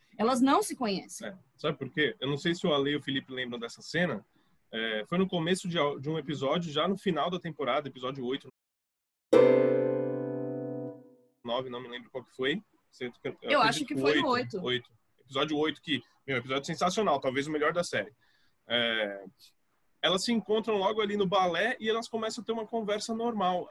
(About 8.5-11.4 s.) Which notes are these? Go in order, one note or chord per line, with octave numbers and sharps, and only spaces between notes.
C3 B3 D4 G4 A4 C5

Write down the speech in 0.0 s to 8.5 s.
elas não se conhecem. É. Sabe por quê? Eu não sei se o Ale e o Felipe lembram dessa cena. É, foi no começo de, de, um episódio, já no final da temporada, episódio 8,